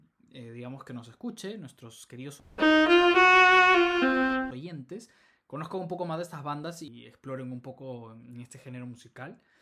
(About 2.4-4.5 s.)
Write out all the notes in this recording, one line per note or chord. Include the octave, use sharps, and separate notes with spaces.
D#4
F4
F#4
F4
C4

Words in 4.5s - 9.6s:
oyentes, conozcan un poco más de estas bandas y exploren un poco en este género musical.